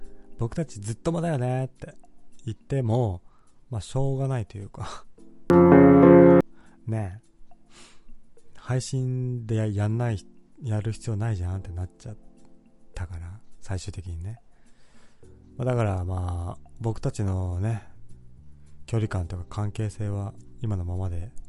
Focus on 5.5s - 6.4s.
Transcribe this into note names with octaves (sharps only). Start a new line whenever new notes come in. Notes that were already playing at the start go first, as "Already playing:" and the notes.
Already playing: F2 C#3 F3
C#3
F3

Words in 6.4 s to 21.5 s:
ね配信でややんない、やる必要ないじゃんってなっちゃったから、最終的にね。ま、だからまあ、僕たちのね、距離感とか関係性は今のままで